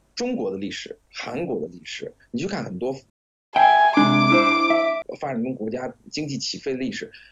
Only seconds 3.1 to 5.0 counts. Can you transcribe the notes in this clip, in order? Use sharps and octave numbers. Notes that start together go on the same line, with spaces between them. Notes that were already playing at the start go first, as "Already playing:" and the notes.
E5 G5 G#5
C3 G#3 D4 D6
D4 E4 C5
E5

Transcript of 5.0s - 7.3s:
发展中国家经济起飞的历史，